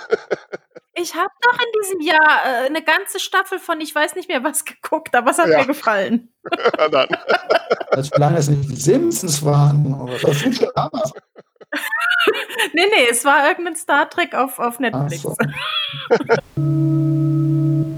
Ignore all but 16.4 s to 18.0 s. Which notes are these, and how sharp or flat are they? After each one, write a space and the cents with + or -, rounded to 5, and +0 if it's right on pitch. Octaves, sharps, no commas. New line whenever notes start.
D3 -30 E4 -45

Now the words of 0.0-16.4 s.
ich habe doch in diesem Jahr äh, eine ganze Staffel von ich weiß nicht mehr was geguckt, aber es hat ja. mir gefallen. dann. Als lange es nicht die Simpsons waren oder Futurama. nee, nee, es war irgendein Star Trek auf, auf Netflix.